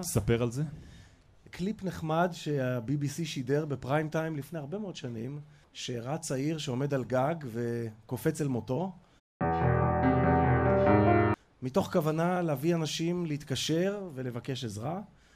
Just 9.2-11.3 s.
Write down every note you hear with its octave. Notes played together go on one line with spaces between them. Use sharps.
E2
E1
E1
C3
E2
E1
G3
G#2
F4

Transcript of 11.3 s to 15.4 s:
מתוך כוונה להביא אנשים להתקשר ולבקש עזרה